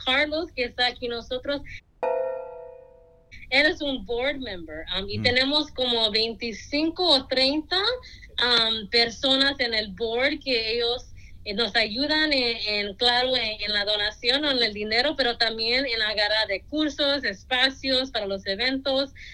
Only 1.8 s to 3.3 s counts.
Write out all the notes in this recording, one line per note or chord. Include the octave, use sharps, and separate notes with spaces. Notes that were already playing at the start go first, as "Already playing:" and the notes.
B4 C5 E5 F5 A5 A#5